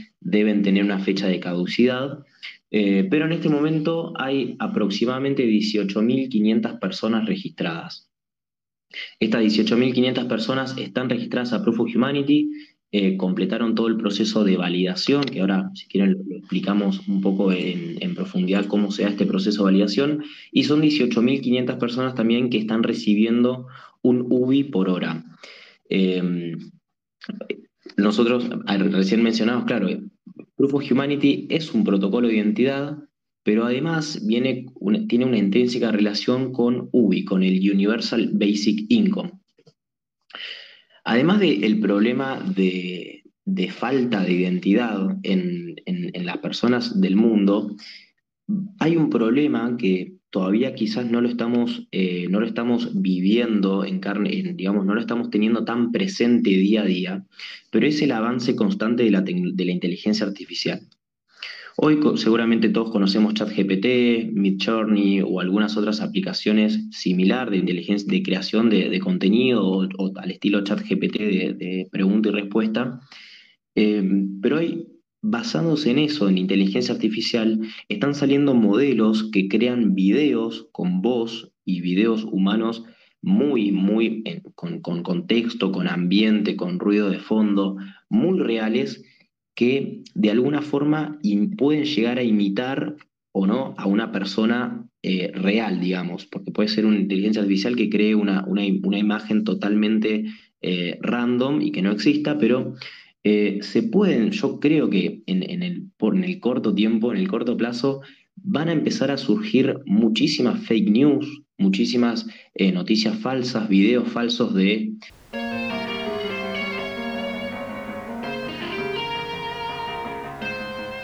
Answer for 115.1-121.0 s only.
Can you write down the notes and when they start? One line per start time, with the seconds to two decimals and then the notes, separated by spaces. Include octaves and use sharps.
115.33 A#3 C#5
115.51 A#2 C5
115.70 C2 A#4
115.88 G3 A#4
116.06 G#2 G#4
116.24 G3
116.30 C5
116.43 G3
116.55 C#5
116.61 G3
116.72 C5
116.78 G1 C#5
116.96 A#3
117.14 G2
117.33 G1
117.52 G#1
117.69 G#2
117.88 G#2
118.06 A#3
118.24 C#3 C5
118.42 F2
118.48 D#4
118.60 G#3 F4
118.72 G4
118.78 C#3
118.96 D#3 A#4
119.15 F2
119.33 F2
119.51 F2
119.69 C#2
119.87 C#2
120.05 C#3
120.24 C#2
120.41 G#2 C5
120.59 G#2
120.78 G#2